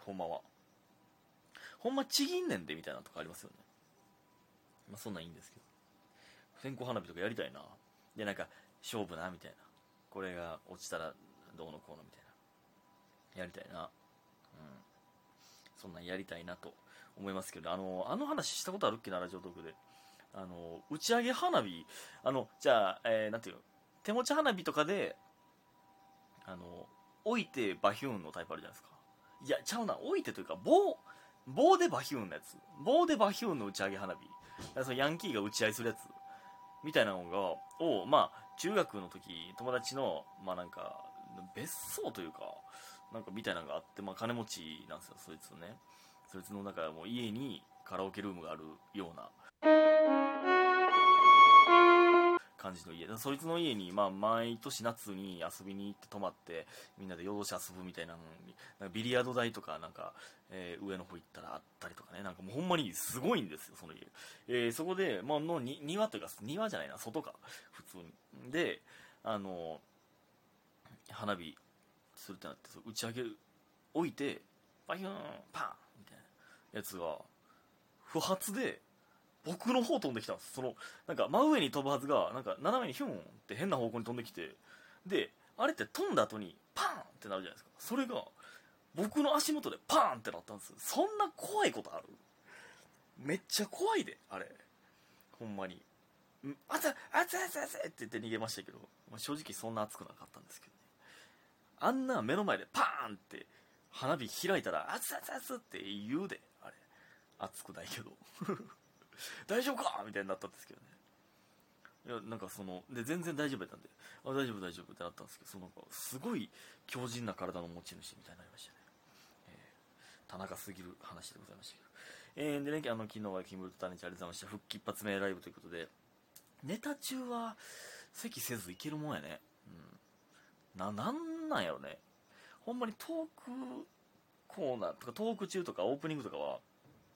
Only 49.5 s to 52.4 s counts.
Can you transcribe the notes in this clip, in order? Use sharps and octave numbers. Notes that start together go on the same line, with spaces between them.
D#4
C#4
F#4
C#6
C#6
F4